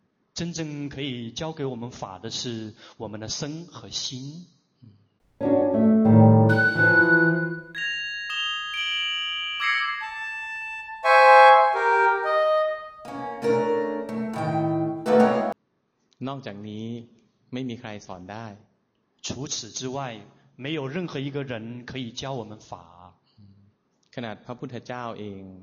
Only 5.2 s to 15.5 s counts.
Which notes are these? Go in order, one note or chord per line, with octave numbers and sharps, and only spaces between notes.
C#4 D4 F#4
A3 E5
A2 D#3 G3
F#6
E3 F3
G#6 A#6 F7
D#6 E7 F7 G7
D7 F#7
D6 E6 G#6 A#6 C7 C#7
A5
C5 E5 G#5 C#6
G4 A#4
D#5
A#3 C#4
A3 C#4 D4 A#4
A3
A2 D#3 G5
A3 A#3 D#4 F#4 A4 B4
G#3 C4 E4 C#5 F5